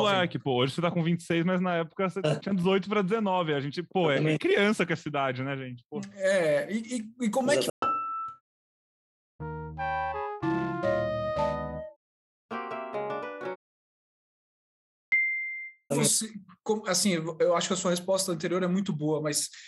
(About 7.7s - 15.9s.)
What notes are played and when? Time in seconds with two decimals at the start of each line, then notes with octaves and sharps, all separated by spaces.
7.82 E6
9.40 D#2 D#3 A#4
9.78 C#5 G5 A5 B5
10.14 G#4
10.43 D2 C#3 F3 F#3 G#3 E4 F4 A5
10.83 D1 A#2 G3 C#5 D#5
11.36 D2 D#3 G#3 B3 D5 A5
12.51 A#3 C4 F#4 G4
12.71 A#3 E5
12.93 C#3 G#3
13.10 D4
13.22 B4
13.41 F#3 C#4 F#4
15.12 C7